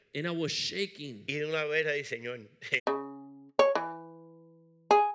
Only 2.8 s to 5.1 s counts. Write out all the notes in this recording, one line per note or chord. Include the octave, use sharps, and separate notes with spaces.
C#3
C#5
E3
G#4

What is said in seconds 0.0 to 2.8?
and I was shaking. Y una vez le dije, Señor,